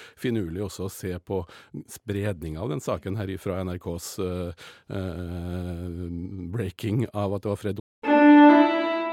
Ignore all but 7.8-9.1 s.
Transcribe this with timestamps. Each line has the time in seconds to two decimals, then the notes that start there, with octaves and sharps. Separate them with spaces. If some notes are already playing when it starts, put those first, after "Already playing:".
8.05 D4
8.49 E4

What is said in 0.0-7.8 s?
finurlig også å se på spredninga av den saken her fra NRKs uh, breaking av at det var Fred